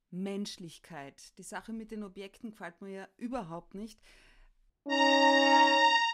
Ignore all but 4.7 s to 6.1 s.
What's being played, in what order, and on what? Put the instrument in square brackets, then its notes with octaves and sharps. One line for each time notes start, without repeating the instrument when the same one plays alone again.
[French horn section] C#4 D#4 [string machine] A#5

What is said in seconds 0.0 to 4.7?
Menschlichkeit. Die Sache mit den Objekten gefällt mir ja überhaupt nicht.